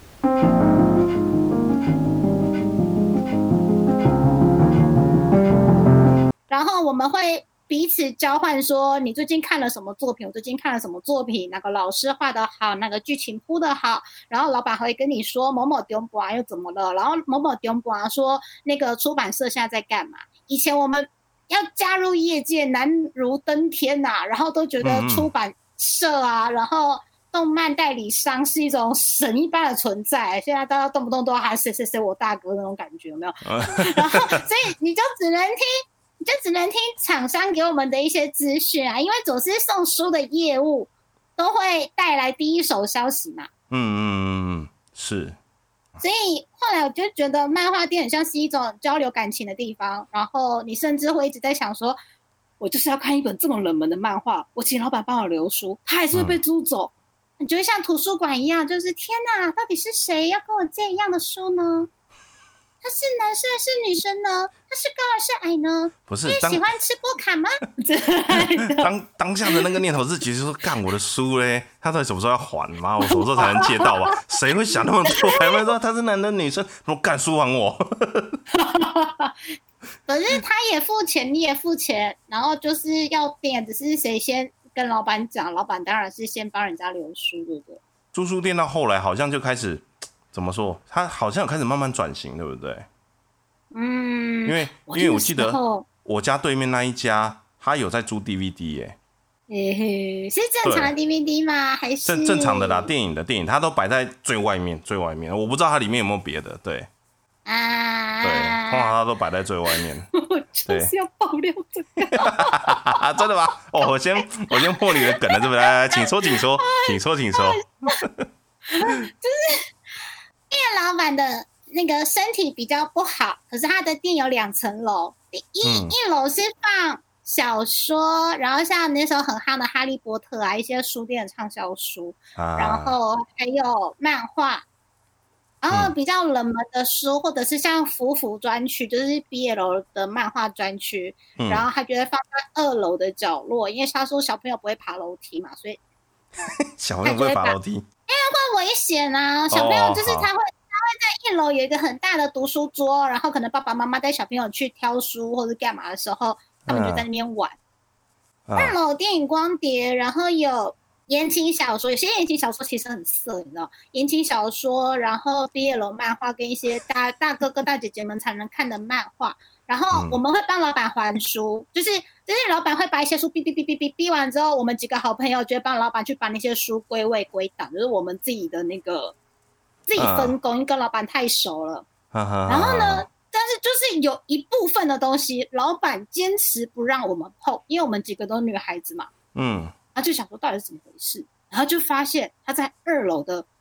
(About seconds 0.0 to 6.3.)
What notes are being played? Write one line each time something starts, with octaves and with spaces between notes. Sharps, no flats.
C4
A#1
G#2
F3
F4
G#2
D#3
A#3
C#4
G#1
G#2
G3
D#4
G#2
F3
G#3
C4
G#2
F3
G#3
C4
C#2
C#3
F3
D#2
D#2
C#3
F3
G3
F1
F2
C3
C4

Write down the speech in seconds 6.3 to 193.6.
然后我们会彼此交换说你最近看了什么作品，我最近看了什么作品，哪个老师画的好，哪个剧情铺的好，然后老板会跟你说某某丢不啊又怎么了，然后某某丢不啊说那个出版社现在在干嘛？以前我们要加入业界难如登天呐、然后都觉得出版社啊，然后。动漫代理商是一种神一般的存在，现在大家动不动都要喊谁谁谁我大哥那种感觉，有没有？然后，所以你就只能听，你就只能听厂商给我们的一些资讯啊，因为总是送书的业务都会带来第一手消息嘛。嗯嗯嗯嗯，是，所以后来我就觉得漫画店很像是一种交流感情的地方，然后你甚至会一直在想说，我就是要看一本这么冷门的漫画，我请老板帮我留书，他还是会被租走。你觉得像图书馆一样，就是天哪，到底是谁要跟我借一样的书呢？他是男生还是女生呢？他是高还是矮呢？不是你喜欢吃波卡吗？当当下的那个念头是，其实说干我的书嘞，他到底什么时候要还嘛？我什么时候才能借到啊？谁会想那么多？还会说他是男的女生？我干书还我？可是他也付钱，你也付钱，然后就是要变，只是谁先跟老板讲，老板当然是先帮人家留书，对不对？租书店到后来好像就开始怎么说？他好像有开始慢慢转型，对不对？嗯，因为因为我记得 我家对面那一家，他有在租 DVD 耶、嘿嘿，是正常的 DVD 吗？还是正正常的啦，电影的电影，它都摆在最外面最外面，我不知道它里面有没有别的，对啊？对，通常它都摆在最外面。我就是要爆料这个。啊， 真的吗？哦，我先我先破你的梗了，对不对？来来，请说，请说，请说，请说。店老板的那个身体比较不好，可是他的店有两层楼，一、嗯。一楼是放小说，然后像那时候很夯的《哈利波特》啊，一些书店的畅销书，啊，然后还有漫画，然后嗯。比较冷门的书，或者是像福福专区，就是 b 楼的漫画专区，嗯。然后他觉得放在二楼的角落，因为他说小朋友不会爬楼梯嘛，所以小朋友不会爬楼梯，会危险啊！小朋友就是他会。他会在一楼有一个很大的读书桌，然后可能爸爸妈妈带小朋友去挑书或者干嘛的时候，他们就在那边玩。二啊，楼电影光碟，然后有言情小说，有些言情小说其实很色，你知道，言情小说，然后毕业楼漫画跟一些大大哥哥大姐姐们才能看的漫画，然后嗯我们会帮老板还书，就是就是老板会把一些书哔哔哔哔哔哔完之后，我们几个好朋友就会帮老板去把那些书归位归档，就是我们自己的那个自己分工，因为跟老板太熟了。然后呢，？但是就是有一部分的东西，老板坚持不让我们碰，因为我们几个都是女孩子嘛，嗯，他就想说到底是怎么回事，然后就发现他在二楼的